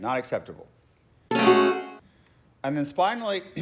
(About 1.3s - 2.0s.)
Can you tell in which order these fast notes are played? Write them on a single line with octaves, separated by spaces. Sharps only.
A4 C#4 A3 G#3 F#4